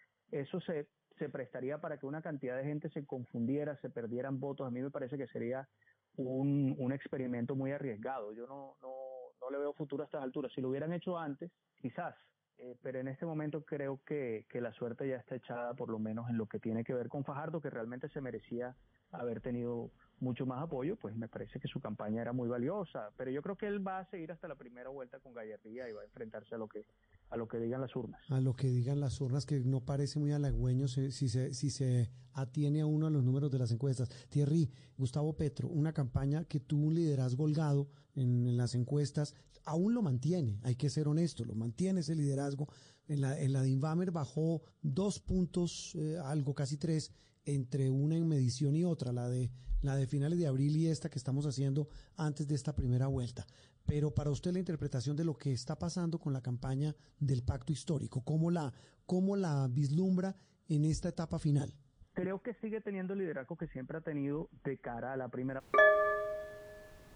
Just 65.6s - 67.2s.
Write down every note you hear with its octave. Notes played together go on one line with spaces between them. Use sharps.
G#4 D#5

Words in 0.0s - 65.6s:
Eso se, se prestaría para que una cantidad de gente se confundiera, se perdieran votos. A mí me parece que sería un, un experimento muy arriesgado. Yo no, no, no le veo futuro a estas alturas. Si lo hubieran hecho antes, quizás, eh, pero en este momento creo que, que la suerte ya está echada, por lo menos en lo que tiene que ver con Fajardo, que realmente se merecía haber tenido mucho más apoyo, pues me parece que su campaña era muy valiosa. Pero yo creo que él va a seguir hasta la primera vuelta con Gallería y va a enfrentarse a lo que a lo que digan las urnas. A lo que digan las urnas, que no parece muy halagüeño si, si, se, si se atiene a uno a los números de las encuestas. Thierry, Gustavo Petro, una campaña que tuvo un liderazgo holgado en, las encuestas, aún lo mantiene, hay que ser honesto, lo mantiene ese liderazgo. En la, en la de Invamer bajó dos puntos, eh, algo casi tres, entre una en medición y otra, la de, la de finales de abril y esta que estamos haciendo antes de esta primera vuelta. Pero para usted la interpretación de lo que está pasando con la campaña del pacto histórico, ¿cómo la, cómo la vislumbra en esta etapa final? Creo que sigue teniendo el liderazgo que siempre ha tenido de cara a la primera